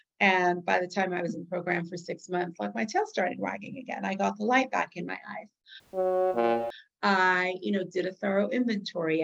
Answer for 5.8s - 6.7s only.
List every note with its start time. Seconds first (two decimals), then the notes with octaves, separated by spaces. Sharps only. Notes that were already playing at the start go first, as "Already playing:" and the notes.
5.95 F#3
6.34 A#2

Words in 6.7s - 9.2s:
I, you know, did a thorough inventory.